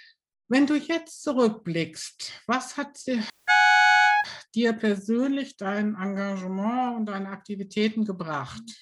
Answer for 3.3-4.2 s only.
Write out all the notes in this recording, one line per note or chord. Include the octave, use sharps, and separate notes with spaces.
F#5 G#5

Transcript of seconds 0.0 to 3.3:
Wenn du jetzt zurückblickst, was hat